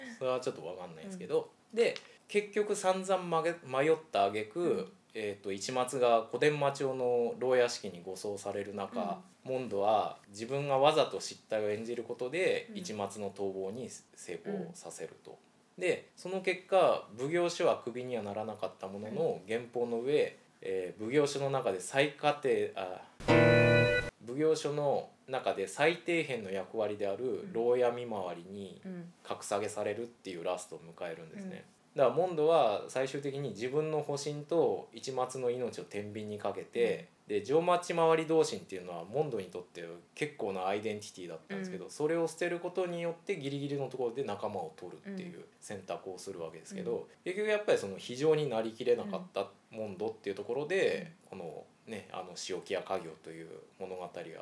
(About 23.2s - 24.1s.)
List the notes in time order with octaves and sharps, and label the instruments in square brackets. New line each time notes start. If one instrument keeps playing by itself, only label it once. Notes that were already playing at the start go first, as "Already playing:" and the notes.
[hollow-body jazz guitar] A#2 D#3 E4 [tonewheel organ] B4 [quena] D5